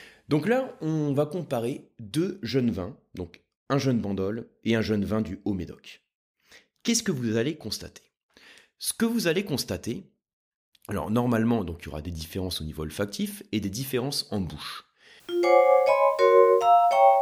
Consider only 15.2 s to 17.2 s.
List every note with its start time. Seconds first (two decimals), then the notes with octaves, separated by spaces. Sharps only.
15.29 F4
15.43 C5 C#5 F#5 G#5 D6
15.86 C#5 D#5 G#5 B5 C6
16.19 F#4 A#4 C#5 C6
16.61 F5 A#5 E6
16.91 C#5 E5 G5 A#5 C#6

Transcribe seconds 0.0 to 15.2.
Donc là, on va comparer deux jeunes vins, donc un jeune bandol et un jeune vin du Haut-Médoc. Qu'est-ce que vous allez constater? Ce que vous allez constater, alors normalement, donc il y aura des différences au niveau olfactif et des différences en bouche.